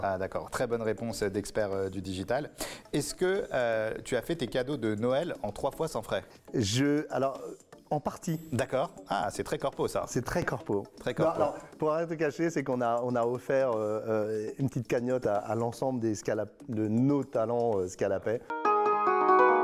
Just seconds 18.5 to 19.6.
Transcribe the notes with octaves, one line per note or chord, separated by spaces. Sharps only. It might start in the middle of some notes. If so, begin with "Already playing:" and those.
Already playing: D#4 A#4
G#3 G#4
G#4
G#3
F#4
D#4
F#4
B4
A#3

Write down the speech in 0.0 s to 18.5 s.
Ah, d'accord. Très bonne réponse d'expert euh, du digital. Est-ce que euh, tu as fait tes cadeaux de Noël en trois fois sans frais? Je. Alors en partie. D'accord. Ah, c'est très corpo ça. C'est très corpo. Très corpo. alors, pour rien te cacher, c'est qu'on a, on a offert euh, euh, une petite cagnotte à, l'ensemble des de nos talents euh, scalapés.